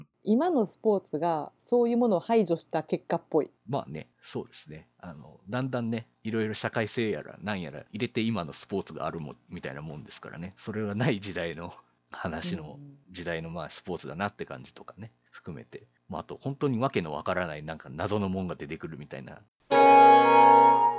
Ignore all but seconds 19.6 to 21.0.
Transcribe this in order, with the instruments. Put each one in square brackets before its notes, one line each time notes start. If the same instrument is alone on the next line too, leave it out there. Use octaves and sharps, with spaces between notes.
[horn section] B2 C#4 [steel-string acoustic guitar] G#4 [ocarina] A#4
[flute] A#5